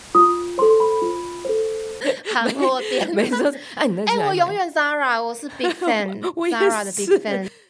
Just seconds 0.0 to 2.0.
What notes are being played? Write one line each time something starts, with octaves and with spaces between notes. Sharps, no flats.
F4 D#6
A4 C5 C6
B5
F4
A4 C5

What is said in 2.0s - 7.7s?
韩货店。每次都哎，你那哎，我永远 Zara，我是 Big Fan，Zara 的 Big Fan。